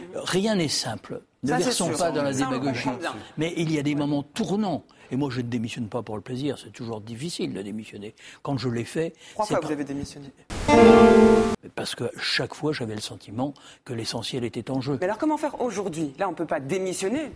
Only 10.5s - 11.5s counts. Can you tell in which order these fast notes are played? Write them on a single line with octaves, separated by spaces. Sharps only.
D4 A#3 F4 A3 G4